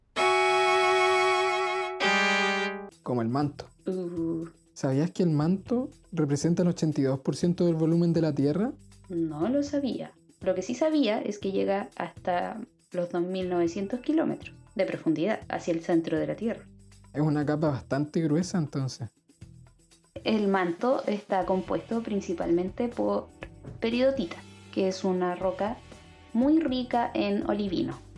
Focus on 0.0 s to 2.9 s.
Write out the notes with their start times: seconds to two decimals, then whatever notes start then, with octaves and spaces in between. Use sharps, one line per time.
0.15 F#4 E5 G#5 C#6
2.00 G3 G#3 G4 G#4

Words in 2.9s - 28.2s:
como el manto. Uh, ¿Sabías que el manto representa el 82% del volumen de la Tierra? no lo sabía. Lo que sí sabía es que llega hasta los 2.900 kilómetros de profundidad hacia el centro de la Tierra. Es una capa bastante gruesa entonces. El manto está compuesto principalmente por peridotita, que es una roca muy rica en olivino